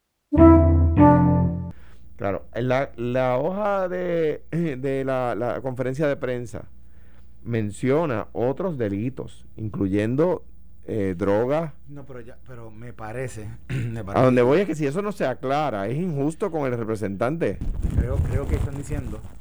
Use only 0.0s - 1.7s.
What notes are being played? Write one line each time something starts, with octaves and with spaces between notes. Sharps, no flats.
D4
E2 D3 A3 C4 E4
F1 F2 C3 D4